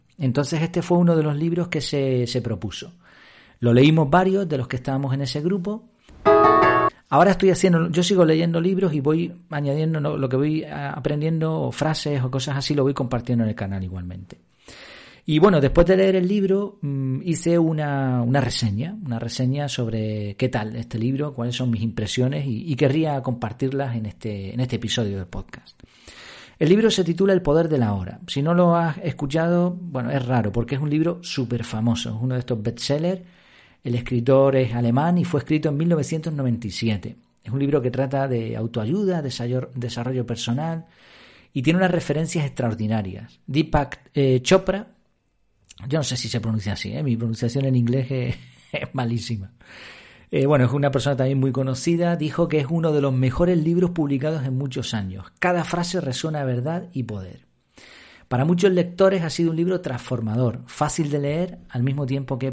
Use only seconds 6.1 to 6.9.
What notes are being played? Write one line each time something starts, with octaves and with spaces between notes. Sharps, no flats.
B2 E4 G#4
F#4 A4
B2 A4 C#5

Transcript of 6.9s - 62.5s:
Ahora estoy haciendo, yo sigo leyendo libros y voy añadiendo lo que voy aprendiendo, o frases o cosas así, lo voy compartiendo en el canal igualmente. Y bueno, después de leer el libro, mm, hice una, una reseña, una reseña sobre qué tal este libro, cuáles son mis impresiones y, querría compartirlas en este, en este episodio del podcast. El libro se titula El poder de la hora. Si no lo has escuchado, bueno, es raro porque es un libro súper famoso, es uno de estos bestsellers el escritor es alemán y fue escrito en 1997. Es un libro que trata de autoayuda, desarrollo personal y tiene unas referencias extraordinarias. Deepak eh, Chopra, yo no sé si se pronuncia así, ¿eh? mi pronunciación en inglés es, malísima. Eh, bueno, es una persona también muy conocida, dijo que es uno de los mejores libros publicados en muchos años. Cada frase resuena verdad y poder. Para muchos lectores ha sido un libro transformador, fácil de leer al mismo tiempo que